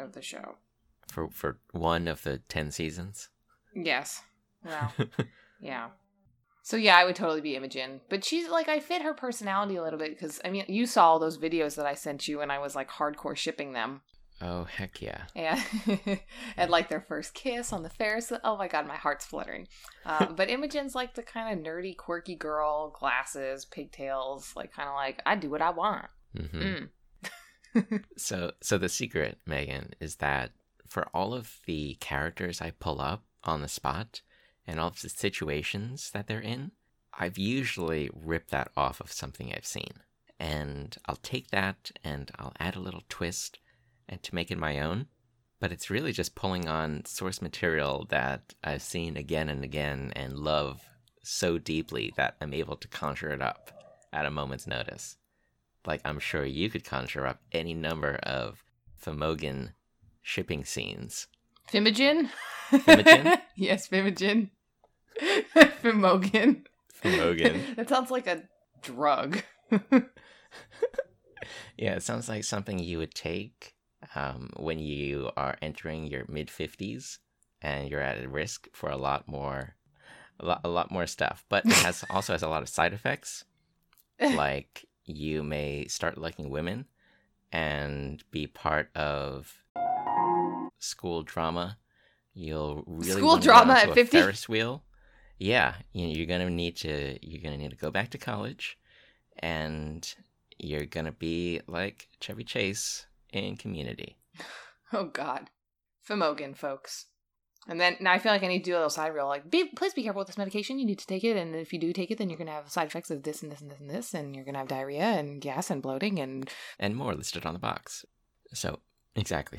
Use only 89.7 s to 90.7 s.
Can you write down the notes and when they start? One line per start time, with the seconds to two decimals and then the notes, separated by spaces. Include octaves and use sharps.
89.76 F5
89.86 F#5
89.97 G#5
90.07 A#5
90.17 F3 G#5 C6
90.39 C4 D#4